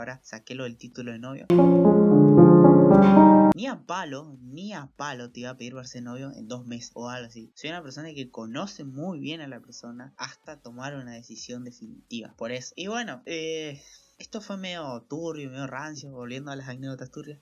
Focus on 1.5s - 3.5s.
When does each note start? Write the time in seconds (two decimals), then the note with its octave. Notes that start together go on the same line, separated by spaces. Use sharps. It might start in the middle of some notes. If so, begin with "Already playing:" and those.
Already playing: F3
1.58 C#4
1.85 G#3
2.11 D3
2.37 F3
2.64 C#4
2.90 G3
3.16 D#4